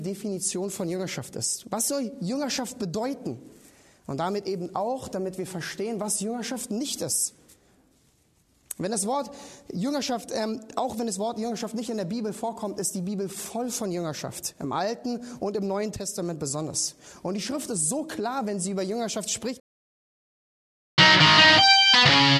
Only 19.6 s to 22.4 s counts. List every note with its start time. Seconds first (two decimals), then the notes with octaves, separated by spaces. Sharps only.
20.99 F#3 D#4
21.21 D#3 G#3
21.38 G2 D#4
21.59 G5
21.94 B3
22.06 D2 C#3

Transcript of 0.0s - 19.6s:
Definition von Jüngerschaft ist. Was soll Jüngerschaft bedeuten? Und damit eben auch, damit wir verstehen, was Jüngerschaft nicht ist. Wenn das Wort Jüngerschaft, ähm, auch wenn das Wort Jüngerschaft nicht in der Bibel vorkommt, ist die Bibel voll von Jüngerschaft. Im Alten und im Neuen Testament besonders. Und die Schrift ist so klar, wenn sie über Jüngerschaft spricht.